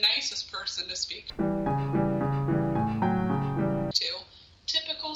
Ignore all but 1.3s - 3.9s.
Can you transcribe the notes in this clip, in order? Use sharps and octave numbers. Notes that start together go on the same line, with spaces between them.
E3 G3
C#3 G#5
E3 G3
C#3
E3 G3
A2 G#5
F#3 G5
C#3
E3 G3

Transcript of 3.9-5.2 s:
to. Typical